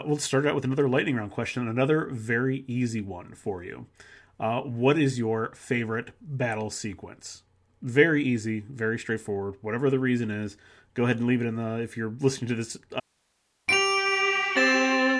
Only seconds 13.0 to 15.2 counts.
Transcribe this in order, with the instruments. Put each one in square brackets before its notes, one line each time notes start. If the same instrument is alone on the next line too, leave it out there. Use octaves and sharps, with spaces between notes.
[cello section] G4 [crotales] D7 F7
[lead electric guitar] C4 [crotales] A6 E7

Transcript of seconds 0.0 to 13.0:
we'll start out with another lightning round question, another very easy one for you. Uh, what is your favorite battle sequence? Very easy, very straightforward. Whatever the reason is, go ahead and leave it in the. If you're listening to this uh,